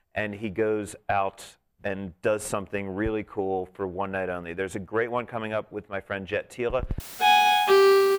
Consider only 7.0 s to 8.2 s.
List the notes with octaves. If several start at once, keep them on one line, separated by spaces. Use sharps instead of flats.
F#5 G#5
G4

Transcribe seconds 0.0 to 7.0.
and he goes out and does something really cool for one night only. There's a great one coming up with my friend Jet Tila